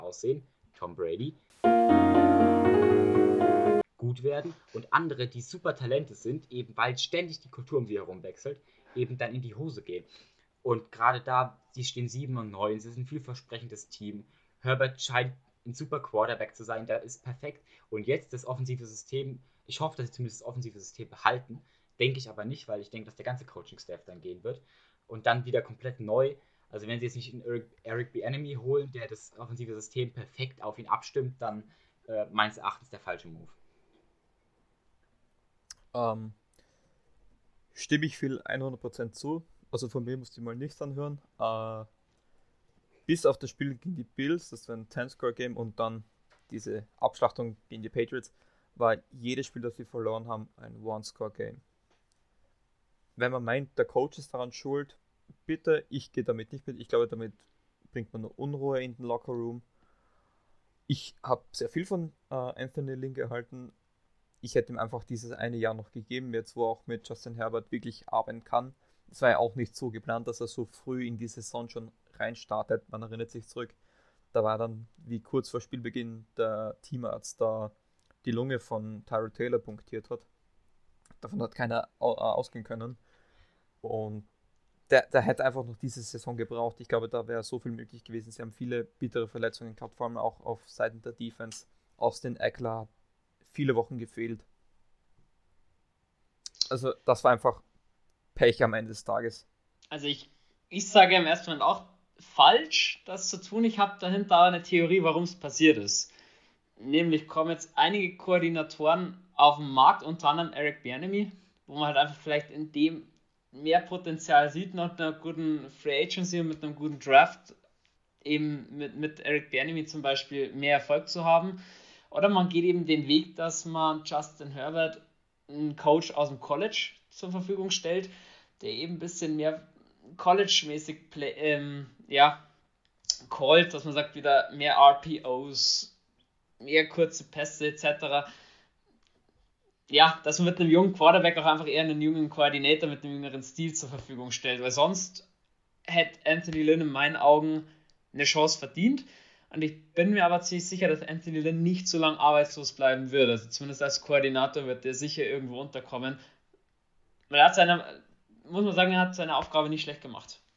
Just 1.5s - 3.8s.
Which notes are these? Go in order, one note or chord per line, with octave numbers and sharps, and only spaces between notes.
A#3 F4
F#2 D#4
D4 F4
A#3
G#2 F#4
G#4
F#4
G#2 G#4
G#2 F#4
G#3 F4
G#3 F4